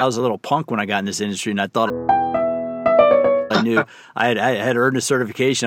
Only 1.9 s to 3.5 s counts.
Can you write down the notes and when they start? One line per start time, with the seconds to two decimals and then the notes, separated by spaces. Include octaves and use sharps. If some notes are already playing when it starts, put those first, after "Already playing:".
Already playing: E2 B2 B3
2.09 G5
2.34 E5
2.86 E5
2.99 D5
3.11 C#5
3.24 C#5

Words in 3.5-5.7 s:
I knew I had I had earned a certification.